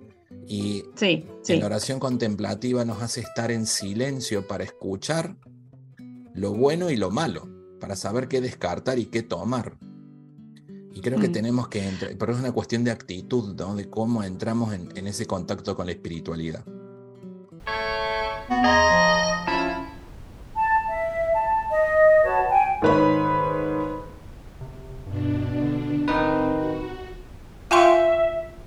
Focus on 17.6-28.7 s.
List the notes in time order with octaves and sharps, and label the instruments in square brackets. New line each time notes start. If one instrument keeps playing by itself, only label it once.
[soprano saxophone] A3 [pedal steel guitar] C#5
[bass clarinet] B3 [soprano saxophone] F#4
[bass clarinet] E2 [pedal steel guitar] G#4 A#5 C6 [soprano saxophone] D#5
[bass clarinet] F3
[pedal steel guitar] C#4 F4 A5 [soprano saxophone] E4
[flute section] A5
E5
A5
D#5
F#4 B4 C#5 A5
G5 G#5
[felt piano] G#2 D#3 B4 C#5 B5
[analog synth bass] C3
[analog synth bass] G2 [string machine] B2 D4
[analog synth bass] D3
[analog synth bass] D1 [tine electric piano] D#3 D#4 B4 [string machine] C4
[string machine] F#4
[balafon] F4 G#5 C6 [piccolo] E5 [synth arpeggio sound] F5 G5 C#6